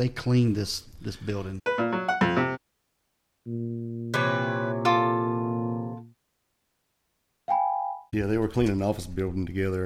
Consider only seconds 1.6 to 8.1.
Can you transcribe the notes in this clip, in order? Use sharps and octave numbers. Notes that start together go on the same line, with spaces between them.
B4
A#2
F#3
F#5
F2
C3
A#2
C3 E3 B4 C#5
F4 A4 D6
F5 G5 G#5 B5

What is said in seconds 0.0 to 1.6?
they cleaned this this building.